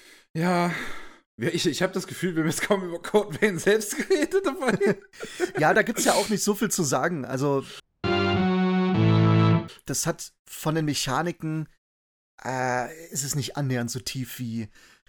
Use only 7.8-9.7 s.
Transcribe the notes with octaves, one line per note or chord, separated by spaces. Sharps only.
G2 F4
F#3
A2 E3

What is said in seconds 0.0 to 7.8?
Ja. Ich, ich habe das Gefühl, wir haben jetzt kaum über Code Vein selbst geredet dabei. Ja, da gibt's ja auch nicht so viel zu sagen. Also,